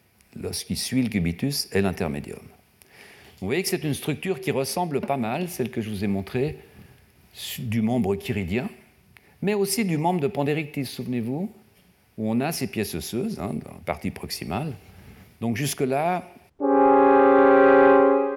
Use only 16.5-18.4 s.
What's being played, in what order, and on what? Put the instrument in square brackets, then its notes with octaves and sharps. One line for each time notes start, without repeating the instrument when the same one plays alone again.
[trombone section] C#4 G4 G#4 C5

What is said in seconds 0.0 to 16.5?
lorsqu'il suit le cubitus, et l'intermédium. Vous voyez que c'est une structure qui ressemble pas mal, celle que je vous ai montrée du membre chiridien, mais aussi du membre de Pandérictis, souvenez-vous, où on a ces pièces osseuses, hein, dans la partie proximale. Donc jusque-là,